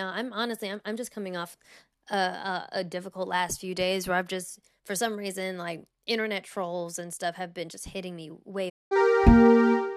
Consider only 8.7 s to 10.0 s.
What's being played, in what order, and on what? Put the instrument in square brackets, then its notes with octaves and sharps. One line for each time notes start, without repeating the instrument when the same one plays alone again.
[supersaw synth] G4 A#4
[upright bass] A#3